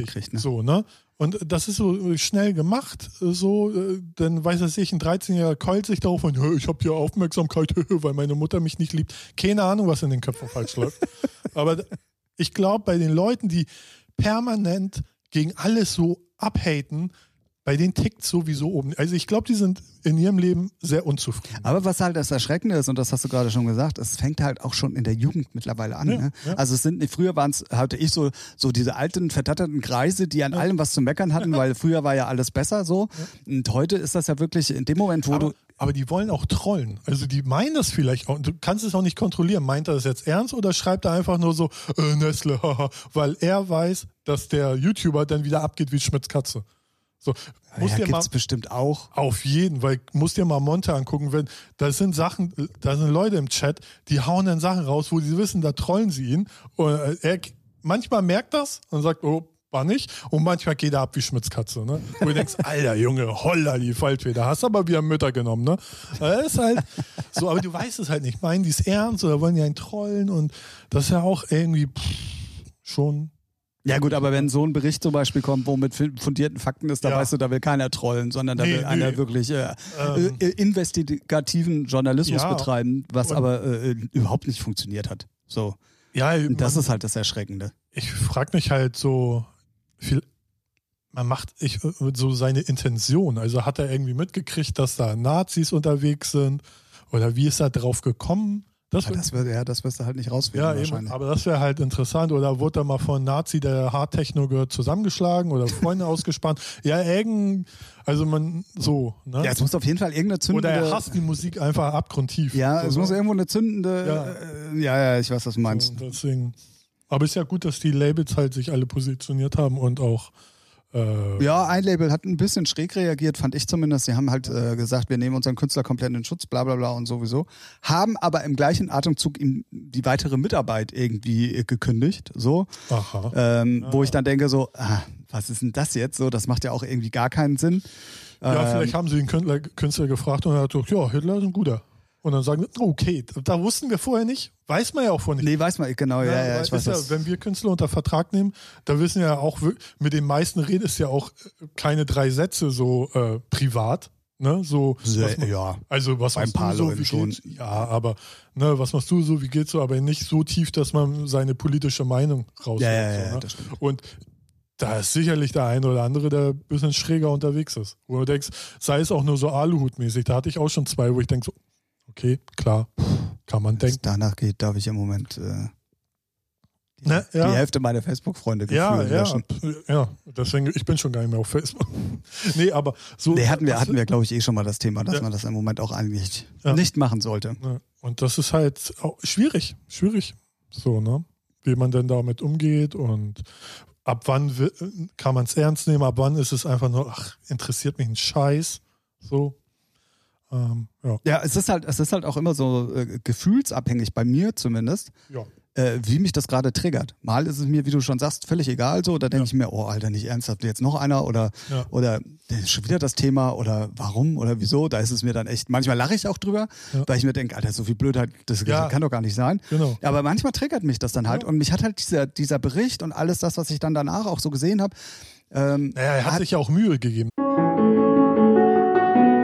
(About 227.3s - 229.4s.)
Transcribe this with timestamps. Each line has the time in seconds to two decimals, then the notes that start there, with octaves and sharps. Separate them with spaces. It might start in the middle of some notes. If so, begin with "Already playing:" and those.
227.38 C#4
227.57 E3
227.77 A3
227.97 C#4
228.16 C#4
228.36 A3
228.56 F#4
228.76 F#4
228.95 F#4
229.15 B3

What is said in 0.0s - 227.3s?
Richtig, kriegt. Ne? so, ne? Und das ist so schnell gemacht, so, äh, dann weiß das ich, ein 13-Jähriger keult sich darauf und "Hö, ich habe hier Aufmerksamkeit, weil meine Mutter mich nicht liebt. Keine Ahnung, was in den Köpfen falsch läuft. Aber ich glaube, bei den Leuten, die permanent gegen alles so abhaten, bei denen tickt sowieso oben. Also ich glaube, die sind in ihrem Leben sehr unzufrieden. Aber was halt das Erschreckende ist, und das hast du gerade schon gesagt, es fängt halt auch schon in der Jugend mittlerweile an. Ja, ne? ja. Also es sind nicht, früher waren es, hatte ich so, so diese alten, vertatterten Kreise, die an allem was zu meckern hatten, weil früher war ja alles besser so. Und heute ist das ja wirklich in dem Moment, wo Aber, du. aber die wollen auch trollen. Also die meinen das vielleicht auch. Du kannst es auch nicht kontrollieren. Meint er das jetzt ernst oder schreibt er einfach nur so, äh, Nestle, haha, weil er weiß, dass der YouTuber dann wieder abgeht wie Schmitz Katze. So, muss ja, dir mal gibt's bestimmt auch. auf jeden, weil musst dir mal Monte angucken, wenn da sind Sachen, da sind Leute im Chat, die hauen dann Sachen raus, wo sie wissen, da trollen sie ihn. Und äh, er manchmal merkt das und sagt, oh, war nicht. Und manchmal geht er ab wie Schmitz Katze, ne? Wo du denkst, Alter Junge, holla die Faltfeder, hast aber wieder Mütter genommen, ne? Das ist halt so, aber du weißt es halt nicht. Meinen die es ernst oder wollen die einen trollen? Und das ist ja auch irgendwie pff, schon. Ja gut, aber wenn so ein Bericht zum Beispiel kommt, wo mit fundierten Fakten ist, da Ja. weißt du, da will keiner trollen, sondern da Nee, will nee. einer wirklich äh, Ähm. äh, investigativen Journalismus Ja. betreiben, was Und- aber äh, überhaupt nicht funktioniert hat. So, Ja, und das man- ist halt das Erschreckende. ich frage mich halt so viel. Man macht ich, so seine Intention. Also hat er irgendwie mitgekriegt, dass da Nazis unterwegs sind? Oder wie ist er drauf gekommen? Das, Ja, wär- das, wird, ja, das wirst du halt nicht rausfinden ja, eben, aber das wäre halt interessant. Oder wurde er mal von Nazi, der Hardtechno gehört, zusammengeschlagen oder Freunde ausgespannt? Ja, irgend, also man, so, ne? Ja, es muss auf jeden Fall irgendeine zündende. oder er hasst die Musik einfach abgrundtief. Ja, so, es muss ne? irgendwo eine zündende. Ja. Äh, ja, ja, ich weiß, was du meinst. Und deswegen. Aber ist ja gut, dass die Labels halt sich alle positioniert haben und auch Ja, ein Label hat ein bisschen schräg reagiert, fand ich zumindest. Sie haben halt äh, gesagt, wir nehmen unseren Künstler komplett in Schutz, bla bla bla und sowieso. Haben aber im gleichen Atemzug ihm die weitere Mitarbeit irgendwie äh, gekündigt. So. aha. Ähm, Wo ich dann denke, so, ah, was ist denn das jetzt? So, das macht ja auch irgendwie gar keinen Sinn. Ja, Ähm, vielleicht haben sie den Künstler, Künstler gefragt und er hat gesagt, ja, Hitler ist ein guter. Und dann sagen wir, okay, da wussten wir vorher nicht, weiß man ja auch vorher nicht. Nee, weiß man, genau, ja, ja, weil ich weiß ist ja, wenn wir Künstler unter Vertrag nehmen, da wissen ja auch, mit den meisten redest ja auch äh, keine drei Sätze so äh, privat. Ne, so, Sehr- was ma- ja. Also was Beim machst du so, wie schon. geht's? Ja, aber ne, was machst du so, wie geht's so, aber nicht so tief, dass man seine politische Meinung raushaut. Ja, ja, so, ja, ne? das stimmt. Und da ist sicherlich der eine oder andere, der ein bisschen schräger unterwegs ist. Wo du denkst, sei es auch nur so Aluhutmäßig. Da hatte ich auch schon zwei, wo ich denke so, okay, klar, kann man es denken. danach geht, darf ich im Moment äh, die, Ne, ja. die Hälfte meiner Facebook-Freunde Ja, gefühlt ja, löschen. ja, deswegen, ich bin schon gar nicht mehr auf Facebook. nee, aber so. Nee, hatten wir, hatten wir, glaube ich, eh schon mal das Thema, dass Ja. man das im Moment auch eigentlich nicht machen sollte. Und das ist halt schwierig, schwierig. So, ne? Wie man denn damit umgeht und ab wann kann man es ernst nehmen, ab wann ist es einfach nur, ach, interessiert mich ein Scheiß. So. Ähm, ja. Ja, es ist halt, es ist halt auch immer so äh, gefühlsabhängig, bei mir zumindest. ja. äh, wie mich das gerade triggert. Mal ist es mir, wie du schon sagst, völlig egal so. Da denke Ja. ich mir, oh Alter, nicht ernsthaft, jetzt noch einer oder Ja. oder ist schon wieder das Thema oder warum oder wieso. Da ist es mir dann echt. Manchmal lache ich auch drüber, Ja. weil ich mir denke, Alter, so viel Blödheit, das kann doch gar nicht sein. Genau. Aber manchmal triggert mich das dann halt und mich hat halt dieser dieser Bericht und alles das, was ich dann danach auch so gesehen habe. Ähm, Naja, er hat sich ja auch Mühe gegeben.